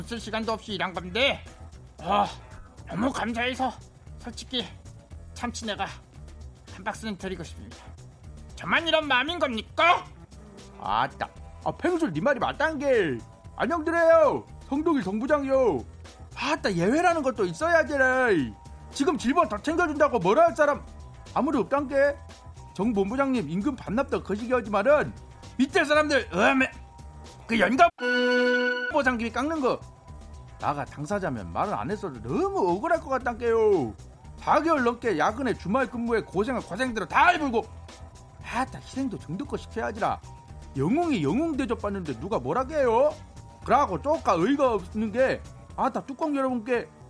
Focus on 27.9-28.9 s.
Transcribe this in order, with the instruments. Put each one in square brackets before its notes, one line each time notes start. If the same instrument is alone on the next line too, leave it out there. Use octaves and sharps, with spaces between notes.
[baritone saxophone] B3 [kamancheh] F#6